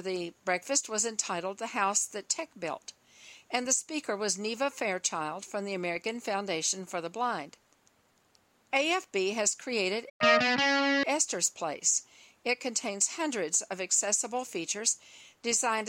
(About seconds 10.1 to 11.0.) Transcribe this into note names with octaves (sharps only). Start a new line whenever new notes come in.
A#3 D#5
B3
C#4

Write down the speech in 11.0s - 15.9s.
Esther's Place. It contains hundreds of accessible features designed